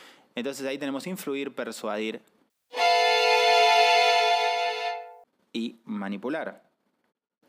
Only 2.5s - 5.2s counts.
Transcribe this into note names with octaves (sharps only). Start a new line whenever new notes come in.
A4 B4 F5 F#5 A5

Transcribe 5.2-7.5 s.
y manipular.